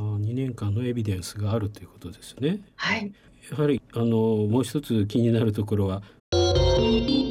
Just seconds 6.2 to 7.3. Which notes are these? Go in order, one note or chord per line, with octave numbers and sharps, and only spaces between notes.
F2 F4 B4 C#5 F#5
A1 C3 F#4 C5 A#5
A#3 A4
C4 D4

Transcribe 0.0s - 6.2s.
あ2年間のエビデンスがあるということですね。はいやはりあのもう一つ気になるところは